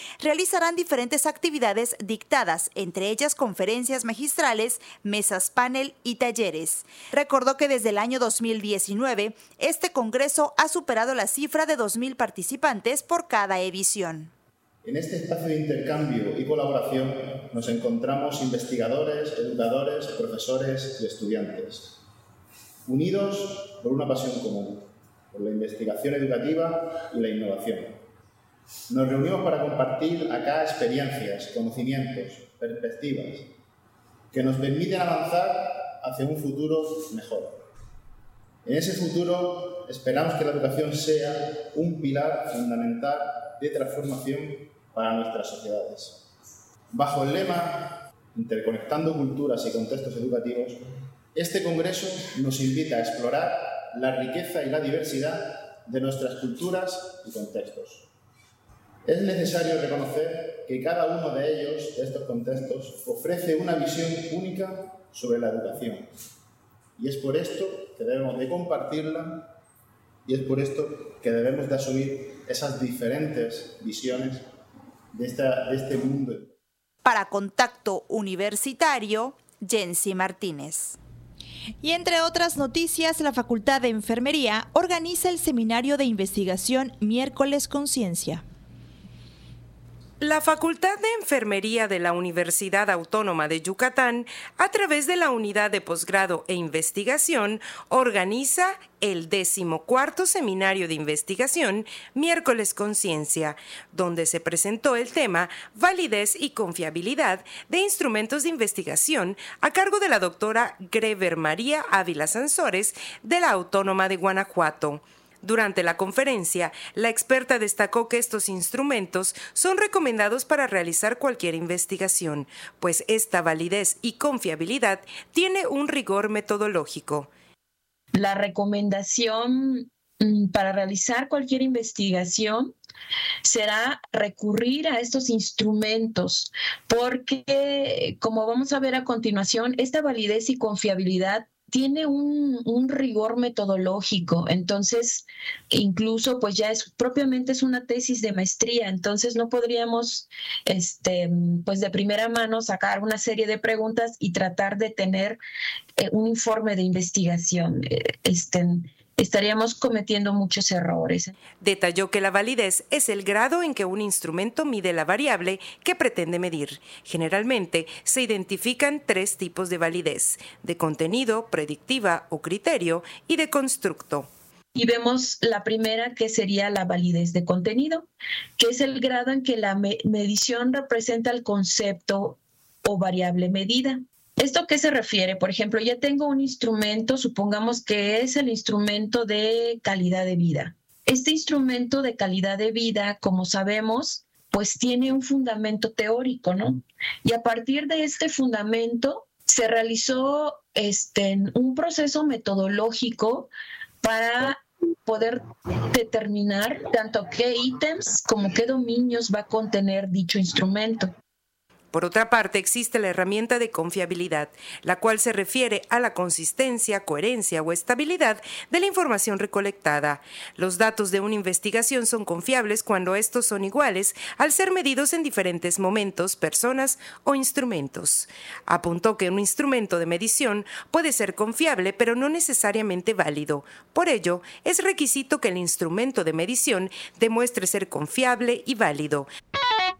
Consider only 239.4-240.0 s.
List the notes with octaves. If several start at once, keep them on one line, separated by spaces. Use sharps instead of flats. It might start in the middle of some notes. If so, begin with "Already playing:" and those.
C#5
B4
A4
F#4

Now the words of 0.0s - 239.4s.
realizarán diferentes actividades dictadas, entre ellas conferencias magistrales, mesas panel y talleres. Recordó que desde el año 2019, este Congreso ha superado la cifra de 2.000 participantes por cada edición. En este espacio de intercambio y colaboración nos encontramos investigadores, educadores, profesores y estudiantes, unidos por una pasión común, por la investigación educativa y la innovación. Nos reunimos para compartir acá experiencias, conocimientos, perspectivas, que nos permiten avanzar hacia un futuro mejor. En ese futuro esperamos que la educación sea un pilar fundamental de transformación para nuestras sociedades. Bajo el lema Interconectando culturas y contextos educativos, este Congreso nos invita a explorar la riqueza y la diversidad de nuestras culturas y contextos. Es necesario reconocer que cada uno de ellos, de estos contextos, ofrece una visión única sobre la educación. Y es por esto que debemos de compartirla y es por esto que debemos de asumir esas diferentes visiones de, este mundo. Para Contacto Universitario, Jensi Martínez. Y entre otras noticias, la Facultad de Enfermería organiza el seminario de investigación Miércoles Conciencia. La Facultad de Enfermería de la Universidad Autónoma de Yucatán, a través de la Unidad de Posgrado e Investigación, organiza el decimocuarto Seminario de Investigación Miércoles Conciencia, donde se presentó el tema Validez y confiabilidad de instrumentos de investigación a cargo de la doctora Grever María Ávila Sansores de la Autónoma de Guanajuato. Durante la conferencia, la experta destacó que estos instrumentos son recomendados para realizar cualquier investigación, pues esta validez y confiabilidad tiene un rigor metodológico. La recomendación mm, para realizar cualquier investigación será recurrir a estos instrumentos, porque como vamos a ver a continuación, esta validez y confiabilidad tiene un, rigor metodológico, entonces incluso pues ya es propiamente es una tesis de maestría, entonces no podríamos este pues de primera mano sacar una serie de preguntas y tratar de tener eh, un informe de investigación. Eh, este, estaríamos cometiendo muchos errores. Detalló que la validez es el grado en que un instrumento mide la variable que pretende medir. Generalmente se identifican tres tipos de validez, de contenido, predictiva o criterio y de constructo. Y vemos la primera que sería la validez de contenido, que es el grado en que la medición representa el concepto o variable medida. ¿Esto qué se refiere? Por ejemplo, ya tengo un instrumento, supongamos que es el instrumento de calidad de vida. Este instrumento de calidad de vida, como sabemos, pues tiene un fundamento teórico, ¿no? Y a partir de este fundamento se realizó este, un proceso metodológico para poder determinar tanto qué ítems como qué dominios va a contener dicho instrumento. Por otra parte, existe la herramienta de confiabilidad, la cual se refiere a la consistencia, coherencia o estabilidad de la información recolectada. Los datos de una investigación son confiables cuando estos son iguales al ser medidos en diferentes momentos, personas o instrumentos. Apuntó que un instrumento de medición puede ser confiable, pero no necesariamente válido. Por ello, es requisito que el instrumento de medición demuestre ser confiable y válido.